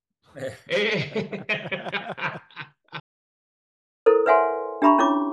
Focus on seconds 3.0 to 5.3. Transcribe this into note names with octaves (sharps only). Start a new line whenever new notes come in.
E4 A4 A#4 C5
B4 C#5 E5 F#5 G#5 C6
D4 G4 E5 A#5 B5 C#6
C#4 E4 F4 C#5 D6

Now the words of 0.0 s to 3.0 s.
É, é.